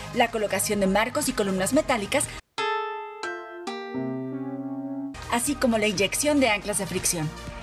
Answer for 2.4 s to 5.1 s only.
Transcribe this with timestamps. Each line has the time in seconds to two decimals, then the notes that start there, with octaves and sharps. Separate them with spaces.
2.58 G#4 A4
3.23 F4 E5 G6
3.67 A#3 G4
3.94 C3
4.32 C#4